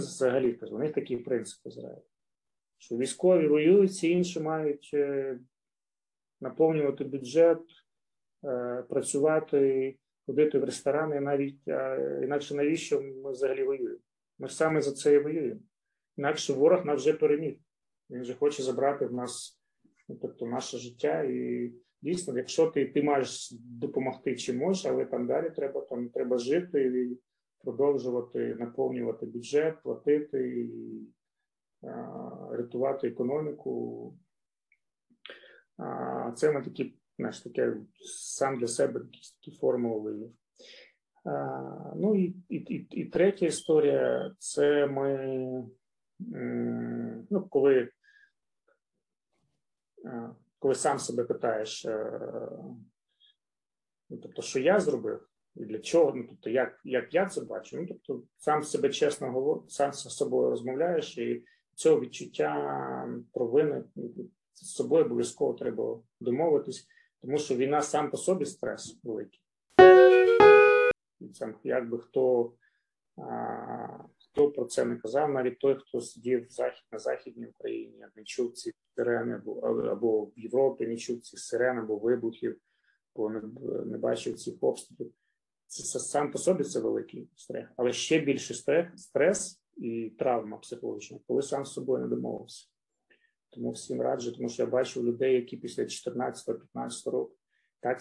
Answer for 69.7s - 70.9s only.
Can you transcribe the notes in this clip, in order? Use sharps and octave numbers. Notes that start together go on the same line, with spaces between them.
F#4 C#5
C5
B4
A#4
G#4 B4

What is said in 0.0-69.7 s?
взагалі каже, у них такий принцип Ізраїлю, що військові воюють, всі інші мають е, наповнювати бюджет, е, працювати, ходити в ресторани, навіть інакше навіщо ми взагалі воюємо? Ми саме за це і воюємо. Інакше ворог нас вже переміг. Він же хоче забрати в нас ну, тобто, наше життя. І дійсно, якщо ти ти маєш допомогти чи можеш, але там далі треба там треба жити і продовжувати наповнювати бюджет, платити і а, рятувати економіку. А, Це ми такі, знаєш, таке сам для себе якісь такі формули вивів. Ну і, і, і, і третя історія це ми. Ну, коли коли сам себе питаєш, е, ну, тобто, що я зробив і для чого, ну тобто, як як я це бачу, ну тобто сам себе чесно говориш, сам з собою розмовляєш, і цього відчуття провини ну, з собою обов'язково треба домовитись, тому що війна сам по собі стрес великий.